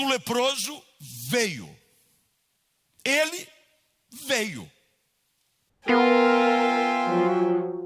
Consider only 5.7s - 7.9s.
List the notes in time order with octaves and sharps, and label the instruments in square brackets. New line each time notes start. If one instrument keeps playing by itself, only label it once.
[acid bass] B3 [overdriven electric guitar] F4 [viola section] A#4 [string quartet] E5 G5 G#5
[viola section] F3 F#3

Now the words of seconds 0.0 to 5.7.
o leproso veio. Ele veio.